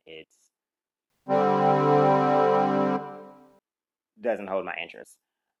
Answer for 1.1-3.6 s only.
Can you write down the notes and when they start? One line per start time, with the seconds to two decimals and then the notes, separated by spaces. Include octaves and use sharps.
1.29 D3 G3 C4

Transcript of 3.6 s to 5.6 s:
doesn't hold my interest.